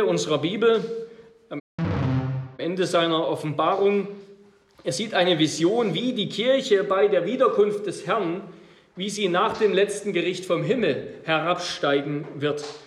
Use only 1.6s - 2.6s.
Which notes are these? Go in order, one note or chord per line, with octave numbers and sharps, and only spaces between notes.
E3
G2
F#2
C#3
C3